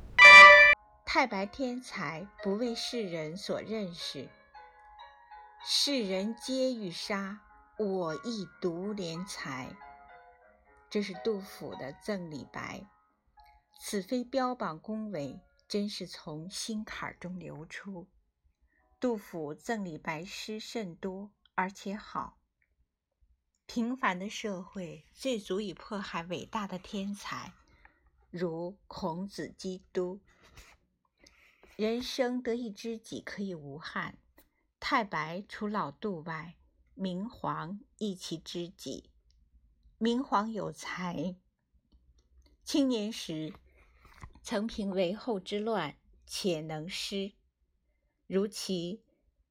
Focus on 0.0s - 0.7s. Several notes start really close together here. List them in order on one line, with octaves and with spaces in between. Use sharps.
B5 D6 D5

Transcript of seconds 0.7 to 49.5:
太白天才不为世人所认识，世人皆欲杀，我亦独怜才。这是杜甫的赠李白，此非标榜恭维，真是从心坎中流出。杜甫赠李白诗甚多，而且好。平凡的社会最足以迫害伟大的天才，如孔子、基督。人生得一知己可以无憾。太白除老杜外，明皇亦其知己。明皇有才，青年时曾平为后之乱，且能诗。如其